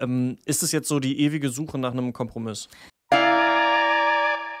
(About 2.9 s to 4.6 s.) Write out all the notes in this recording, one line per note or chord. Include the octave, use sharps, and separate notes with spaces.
E4 D5 F5 G#5 A#5